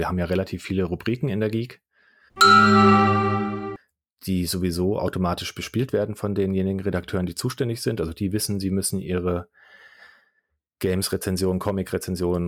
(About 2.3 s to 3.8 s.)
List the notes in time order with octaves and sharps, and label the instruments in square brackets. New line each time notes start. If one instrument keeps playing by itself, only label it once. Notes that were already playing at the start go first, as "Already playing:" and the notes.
[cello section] G#2 G4 [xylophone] E6 F6